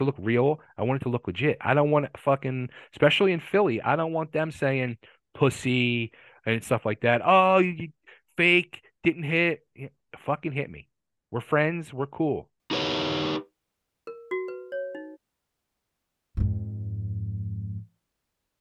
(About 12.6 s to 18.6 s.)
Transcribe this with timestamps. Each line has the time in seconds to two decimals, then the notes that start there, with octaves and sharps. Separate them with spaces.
12.71 D#4 G4 B4 C#5
14.07 A#4
14.31 F#4
14.48 B4
14.72 C#5
14.95 D#4
16.37 F2 G#2